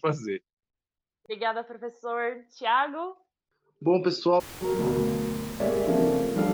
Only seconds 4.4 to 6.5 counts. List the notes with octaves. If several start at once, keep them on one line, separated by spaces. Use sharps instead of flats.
F#3 A#4
D2 B2 F#3 A#3
G#3 A#3 G4 C#5 D5 E5
C#3 F3 A3 A#3 C4 C#4
F3 G3 D4 A4 F5